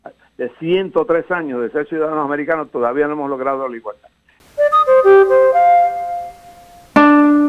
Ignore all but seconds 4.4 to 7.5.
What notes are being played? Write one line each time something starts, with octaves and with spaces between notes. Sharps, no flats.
D5
D#6
C5
G4
C5
F5
D4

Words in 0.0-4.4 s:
de 103 años de ser ciudadanos americanos todavía no hemos logrado la igualdad?